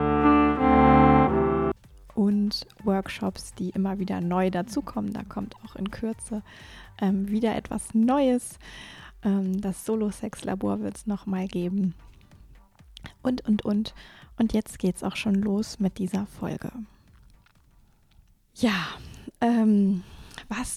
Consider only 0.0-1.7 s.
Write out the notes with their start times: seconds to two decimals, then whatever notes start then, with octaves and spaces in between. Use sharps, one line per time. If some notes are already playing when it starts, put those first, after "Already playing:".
Already playing: D2 D3
0.22 D4
0.58 D2 D3 C4
1.30 D2 C3 E3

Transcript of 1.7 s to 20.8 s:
und Workshops, die immer wieder neu dazukommen. Da kommt auch in Kürze ähm, wieder etwas Neues. Ähm, das Solo-Sex-Labor wird es nochmal geben. Und, und, und. Und jetzt geht es auch schon los mit dieser Folge. Ja, ähm, was